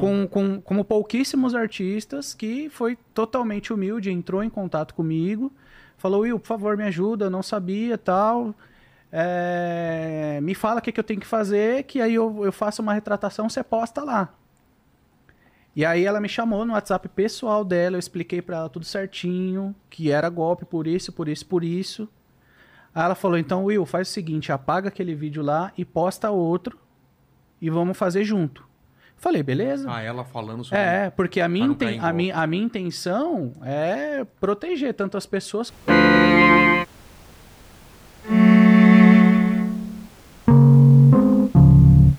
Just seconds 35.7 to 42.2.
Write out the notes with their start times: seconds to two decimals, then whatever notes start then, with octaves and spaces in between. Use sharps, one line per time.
35.88 D2 F3 B4
36.36 C6
38.27 F#3 A3
40.48 C#3 A#3
41.13 G#3 B3 C4
41.55 D1 C#3 F3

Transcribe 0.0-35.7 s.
com, com, como pouquíssimos artistas que foi totalmente humilde, entrou em contato comigo, falou, Will, por favor, me ajuda, eu não sabia, tal, é, me fala o que, que eu tenho que fazer, que aí eu, eu faço uma retratação, você posta lá. E aí ela me chamou no WhatsApp pessoal dela, eu expliquei pra ela tudo certinho, que era golpe por isso, por isso, por isso. Aí ela falou, então Will, faz o seguinte, apaga aquele vídeo lá e posta outro e vamos fazer junto. Falei, beleza. ah, ela falando sobre. É, porque a minha, inten- a, minha, a minha intenção é proteger tanto as pessoas